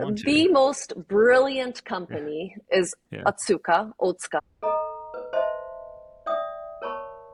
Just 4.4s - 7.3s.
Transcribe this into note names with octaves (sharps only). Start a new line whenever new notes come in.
A4 D#5 A#5
B4
C5 D#5 E5 A5 C6
D5 E5 G5 D#6
A#4 C#5 A5 B5 C#6